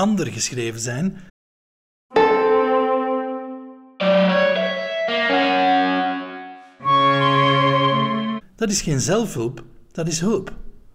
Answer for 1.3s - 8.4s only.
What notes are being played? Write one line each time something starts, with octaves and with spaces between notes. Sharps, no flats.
C4 A4
F#3 D5
C#5
E5
A#3
C#4 F#4
C#3 C#5 C#6
C6
A3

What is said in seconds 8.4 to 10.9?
Dat is geen zelfhulp, dat is hulp.